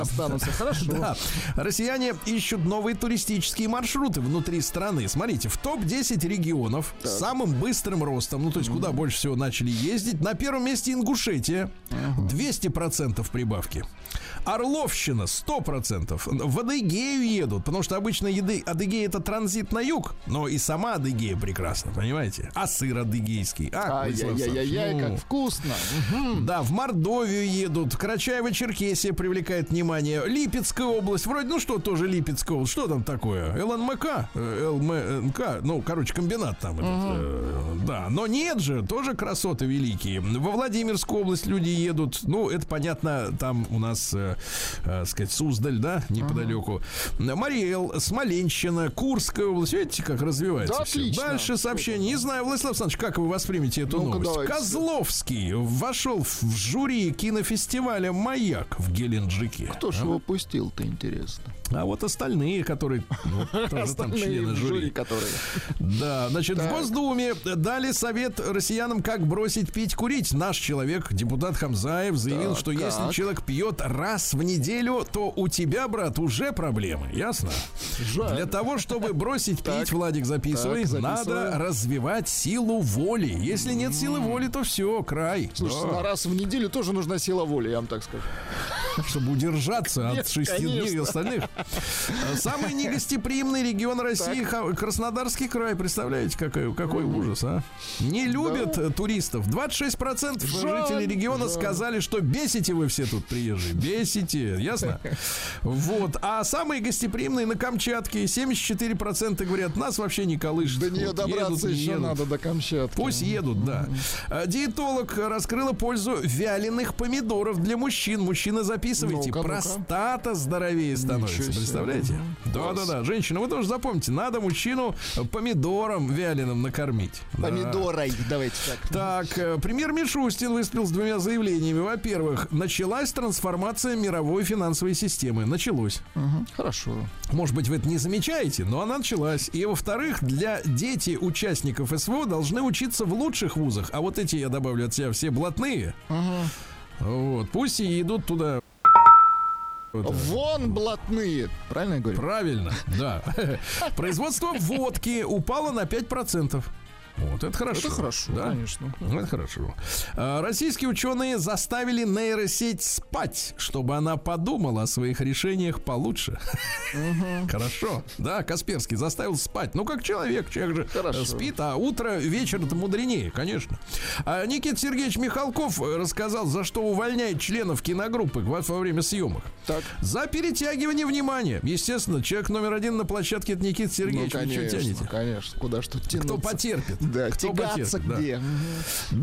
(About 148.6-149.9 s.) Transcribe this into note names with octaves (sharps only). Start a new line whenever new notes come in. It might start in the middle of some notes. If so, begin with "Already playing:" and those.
E6
A#5
E6